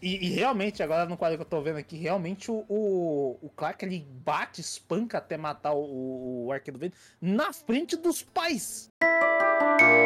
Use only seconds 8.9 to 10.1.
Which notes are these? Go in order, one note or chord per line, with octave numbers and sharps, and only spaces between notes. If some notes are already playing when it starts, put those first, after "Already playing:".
E4 B6
D5
G4
D4
A#2 C#7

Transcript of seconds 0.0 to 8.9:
E, e, realmente, agora no quadro que eu tô vendo aqui, realmente o, o, o Clark ele bate, espanca até matar o, o Arqueiro Verde na frente dos pais.